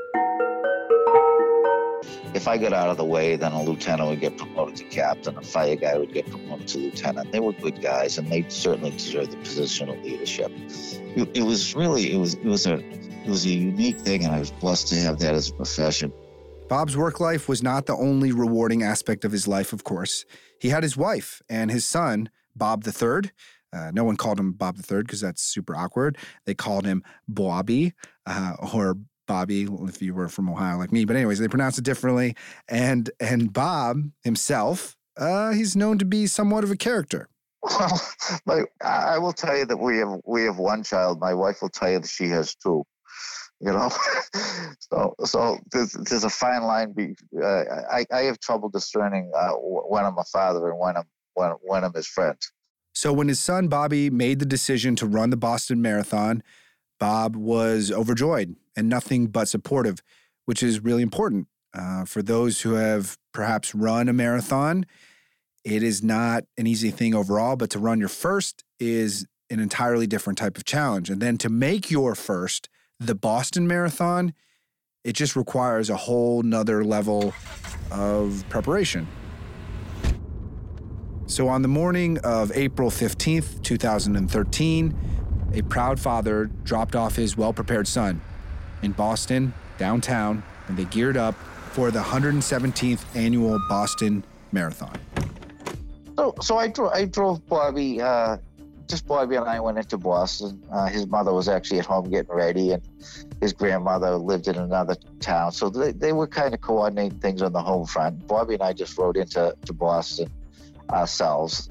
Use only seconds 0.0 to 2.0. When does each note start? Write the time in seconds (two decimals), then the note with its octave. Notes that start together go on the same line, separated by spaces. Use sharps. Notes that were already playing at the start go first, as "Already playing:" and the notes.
Already playing: B4
0.14 E4 F#5
0.40 B4
0.64 C#5
0.90 A#4
1.07 A#5
1.14 A#4 G5
1.39 E4
1.64 C#5 A#5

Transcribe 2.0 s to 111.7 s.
if I got out of the way, then a lieutenant would get promoted to captain, a fire guy would get promoted to lieutenant. They were good guys, and they certainly deserved the position of leadership. It, it was really, it was, it was a, it was a unique thing, and I was blessed to have that as a profession. Bob's work life was not the only rewarding aspect of his life, of course. He had his wife and his son, Bob III. Uh, no one called him Bob III because that's super awkward. They called him Bobby uh, or Bobby if you were from Ohio like me. But anyways, they pronounce it differently. And and Bob himself, uh, he's known to be somewhat of a character. Well, my, I will tell you that we have we have one child. My wife will tell you that she has two you know? So so there's, there's a fine line be, uh, I, I have trouble discerning uh, when i'm a father and when i'm when, when i'm his friend. So when his son bobby made the decision to run the boston marathon bob was overjoyed and nothing but supportive which is really important. Uh, for those who have perhaps run a marathon it is not an easy thing overall but to run your first is an entirely different type of challenge. And then to make your first the Boston Marathon, it just requires a whole nother level of preparation. So, on the morning of April 15th, 2013, a proud father dropped off his well prepared son in Boston, downtown, and they geared up for the 117th annual Boston Marathon. So, so I, dro- I drove Bobby uh, just Bobby and I went into Boston. Uh, his mother was actually at home getting ready, and his grandmother lived in another town. So they, they were kind of coordinating things on the home front. Bobby and I just rode into to Boston ourselves.